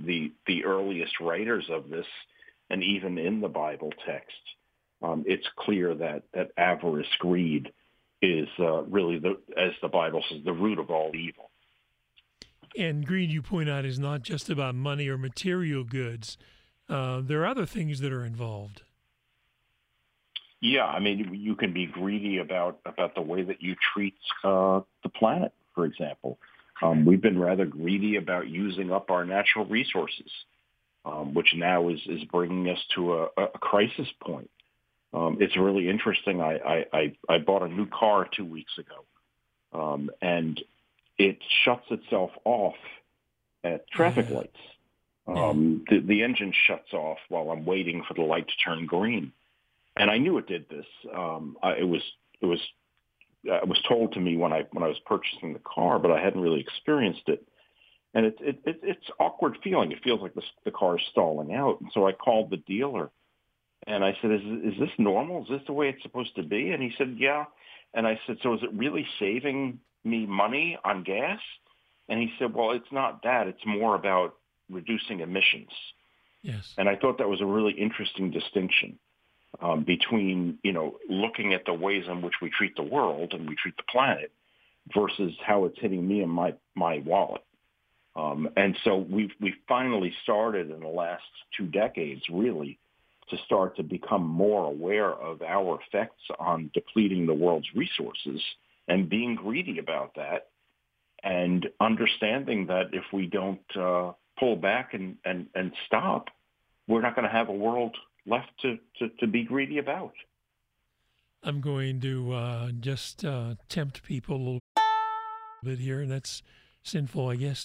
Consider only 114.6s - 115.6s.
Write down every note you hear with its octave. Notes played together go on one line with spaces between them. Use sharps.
A4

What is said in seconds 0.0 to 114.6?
the the earliest writers of this, and even in the Bible text, um, it's clear that that avarice, greed, is uh, really the, as the Bible says, the root of all evil. And greed, you point out, is not just about money or material goods. Uh, there are other things that are involved. Yeah, I mean, you can be greedy about about the way that you treat uh, the planet, for example. Um, we've been rather greedy about using up our natural resources, um, which now is is bringing us to a, a crisis point. Um, it's really interesting. I, I, I bought a new car two weeks ago, um, and it shuts itself off at traffic lights. Um, the, the engine shuts off while I'm waiting for the light to turn green, and I knew it did this. Um, I, it was it was uh, it was told to me when I when I was purchasing the car, but I hadn't really experienced it. And it, it, it it's awkward feeling. It feels like the, the car is stalling out. And so I called the dealer, and I said, "Is is this normal? Is this the way it's supposed to be?" And he said, "Yeah." And I said, "So is it really saving me money on gas? And he said, well, it's not that. It's more about reducing emissions. Yes. And I thought that was a really interesting distinction um, between, you know, looking at the ways in which we treat the world and we treat the planet versus how it's hitting me and my, my wallet. Um, and so we've, we've finally started in the last two decades, really, to start to become more aware of our effects on depleting the world's resources and being greedy about that and understanding that if we don't uh, pull back and, and, and stop, we're not going to have a world left to, to, to be greedy about. I'm going to uh, just uh, tempt people a little